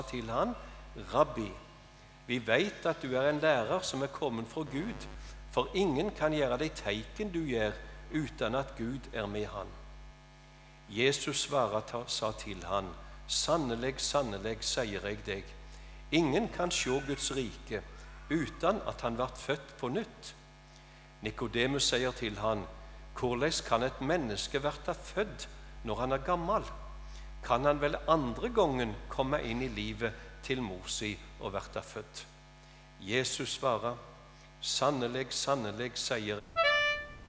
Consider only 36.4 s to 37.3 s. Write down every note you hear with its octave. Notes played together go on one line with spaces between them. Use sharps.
E5
D5